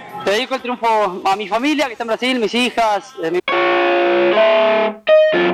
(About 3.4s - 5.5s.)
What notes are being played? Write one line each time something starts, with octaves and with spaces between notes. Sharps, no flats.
F4 C#5
G#3 E5
D#5
F#2 F4